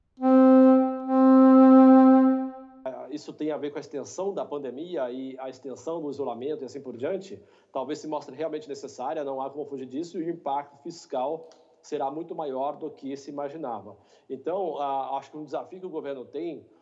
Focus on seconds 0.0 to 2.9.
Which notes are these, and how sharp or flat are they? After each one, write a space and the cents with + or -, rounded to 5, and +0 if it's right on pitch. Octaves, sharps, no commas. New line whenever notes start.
C4 -5
C4 +5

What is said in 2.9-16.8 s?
isso tem a ver com a extensão da pandemia e a extensão do isolamento e assim por diante, talvez se mostre realmente necessária, não há como fugir disso, e o impacto fiscal será muito maior do que se imaginava. Então, acho que um desafio que o governo tem,